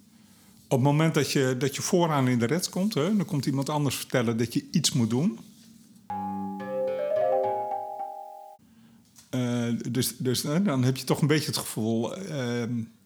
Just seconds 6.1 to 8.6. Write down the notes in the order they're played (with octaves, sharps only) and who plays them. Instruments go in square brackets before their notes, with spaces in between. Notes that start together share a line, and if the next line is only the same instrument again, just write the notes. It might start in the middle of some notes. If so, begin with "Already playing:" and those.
Already playing: [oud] G2 [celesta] G#5
[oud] C3
D3
[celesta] D5
D#5
[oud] C3
[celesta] F5
G5
[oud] A#2 [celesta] G#5
[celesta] G5
G5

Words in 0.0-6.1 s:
Op het moment dat je, dat je vooraan in de red komt, hè, dan komt iemand anders vertellen dat je iets moet doen.